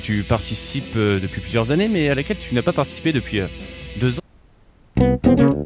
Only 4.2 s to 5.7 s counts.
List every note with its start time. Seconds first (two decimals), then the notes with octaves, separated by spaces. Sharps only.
4.97 C2 B3
5.24 D#1 E2 B3 C4
5.37 C#3 F#3 A#3 C#4
5.51 D2